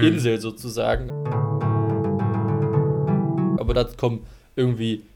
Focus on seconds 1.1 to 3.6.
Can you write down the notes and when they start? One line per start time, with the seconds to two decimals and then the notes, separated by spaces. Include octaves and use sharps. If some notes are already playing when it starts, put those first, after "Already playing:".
Already playing: D3 A3
1.25 B2
1.31 A2 C#3
1.61 F#2 A2
1.89 G2
2.04 G2
2.19 F#2 A2
2.34 A2 C#3
2.48 D3
2.62 C#3
2.73 B2 D3
3.07 E3 G3
3.37 F#3